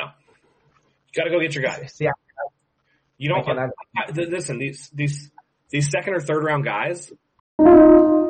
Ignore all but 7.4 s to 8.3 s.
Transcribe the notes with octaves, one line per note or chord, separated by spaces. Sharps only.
D#4
F4
D#4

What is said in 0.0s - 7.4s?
You gotta go get your guy. See, I- You don't, I I- listen, these, these, these second or third round guys,